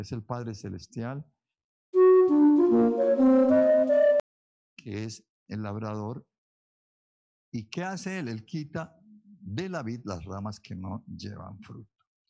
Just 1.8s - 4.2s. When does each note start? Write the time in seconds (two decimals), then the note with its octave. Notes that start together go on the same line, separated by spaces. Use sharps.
1.94 F#4
2.29 D4
2.57 F4
2.70 A#3
2.98 C#5
3.17 C4
3.50 D#5
3.88 D5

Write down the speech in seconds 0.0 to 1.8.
es el Padre Celestial,